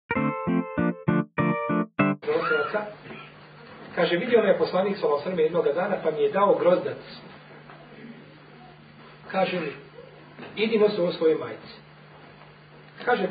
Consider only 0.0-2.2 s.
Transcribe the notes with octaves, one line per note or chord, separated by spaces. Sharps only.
A#4
D3 A3 C4 A4 C5
F3 A3 C4
F3 A#3 D4
D3 F3 A3 D4
D3 F3 A3 A#4 D5
F3 A3 D4
D3 G3 D4 C5 E5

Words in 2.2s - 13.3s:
prenosilaca, kaže, vidio me poslanik sa jednog dana, pa mi je dao grozdac. Kaže mi, idi nosi ovo svoje majice. Kaže,